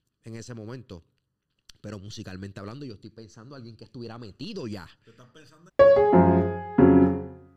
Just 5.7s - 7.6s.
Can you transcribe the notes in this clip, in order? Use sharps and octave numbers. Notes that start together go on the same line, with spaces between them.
C#5
G#4
F#2 F3 G#3
F2 C#3 F#3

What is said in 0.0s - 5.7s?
en ese momento. Pero musicalmente hablando, yo estoy pensando en alguien que estuviera metido ya Tú estás pensando